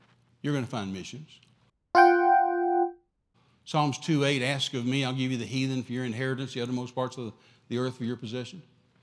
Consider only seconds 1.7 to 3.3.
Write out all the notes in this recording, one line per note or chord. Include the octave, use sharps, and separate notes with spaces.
F4 F#5 G5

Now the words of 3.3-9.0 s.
Psalms 2 8, ask of me, I'll give you the heathen for your inheritance, the uttermost parts of the earth for your possession.